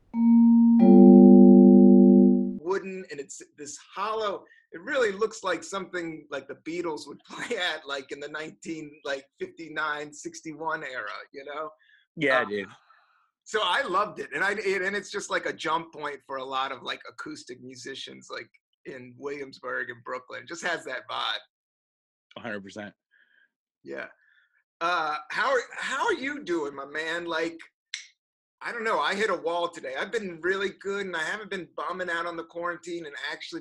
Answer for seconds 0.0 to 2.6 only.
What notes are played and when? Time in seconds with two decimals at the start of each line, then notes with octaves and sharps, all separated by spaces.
0.14 A#3
0.79 G3 G#3 B3 F4 A4 C#5